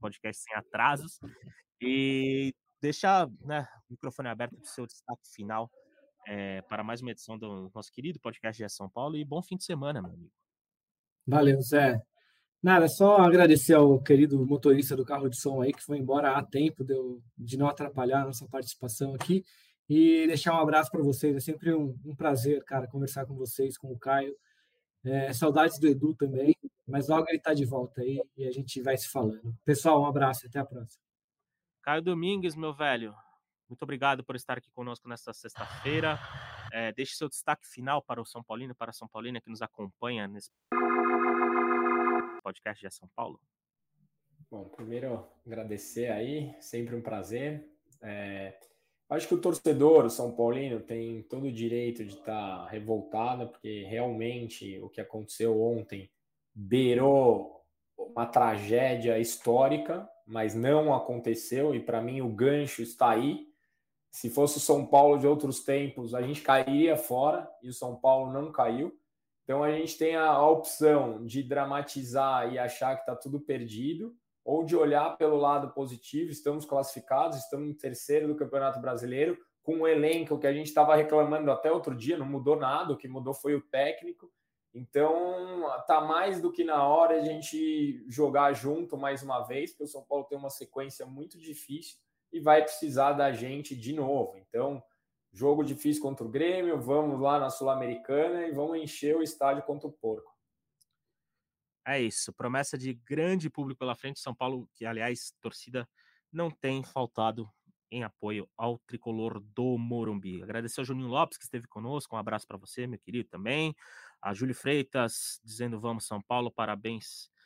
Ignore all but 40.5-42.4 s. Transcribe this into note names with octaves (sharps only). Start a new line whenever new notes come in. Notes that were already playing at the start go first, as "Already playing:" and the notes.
B3 F4 G#4